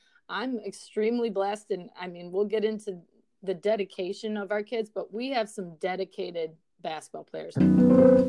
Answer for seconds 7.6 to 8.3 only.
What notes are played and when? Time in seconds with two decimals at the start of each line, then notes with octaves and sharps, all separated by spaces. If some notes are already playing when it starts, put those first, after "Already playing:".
Already playing: F#2 D#3 F#3 B3
7.78 B3
7.90 C4
7.98 C5
8.02 B4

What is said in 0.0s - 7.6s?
I'm extremely blessed and i mean we'll get into the dedication of our kids but we have some dedicated basketball players.